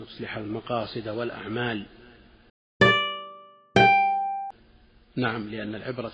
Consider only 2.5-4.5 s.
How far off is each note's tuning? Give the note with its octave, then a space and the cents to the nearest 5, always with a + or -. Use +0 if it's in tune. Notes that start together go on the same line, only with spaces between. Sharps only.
D5 -5
G5 +10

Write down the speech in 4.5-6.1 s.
نعم لأن العبرة